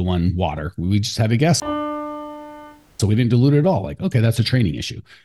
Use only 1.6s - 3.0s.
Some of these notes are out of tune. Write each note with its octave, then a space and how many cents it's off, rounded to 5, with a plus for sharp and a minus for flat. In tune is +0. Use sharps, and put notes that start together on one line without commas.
D4 +25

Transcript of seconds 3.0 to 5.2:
So we didn't dilute it at all. Like, okay, that's a training issue.